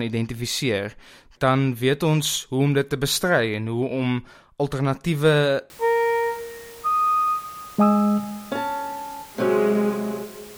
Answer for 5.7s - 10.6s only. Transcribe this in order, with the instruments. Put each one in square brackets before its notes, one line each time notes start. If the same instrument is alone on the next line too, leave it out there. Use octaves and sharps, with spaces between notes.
[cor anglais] A#4
[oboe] D#6
[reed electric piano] G#3 D#5 G#5 D#6 E6
[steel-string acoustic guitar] C#4 A5
[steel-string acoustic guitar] C3 F#3 C#4 [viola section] G#3